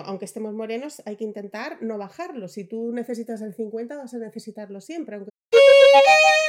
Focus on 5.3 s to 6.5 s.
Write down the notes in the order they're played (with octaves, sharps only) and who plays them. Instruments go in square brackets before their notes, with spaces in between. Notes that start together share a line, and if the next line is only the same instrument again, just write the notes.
[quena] A#4 [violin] C#5
[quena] C5
C5
G#5
[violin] D#5 [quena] G5
[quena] G5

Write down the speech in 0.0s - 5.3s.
aunque estemos morenos, hay que intentar no bajarlo. Si tú necesitas el 50, vas a necesitarlo siempre, aunque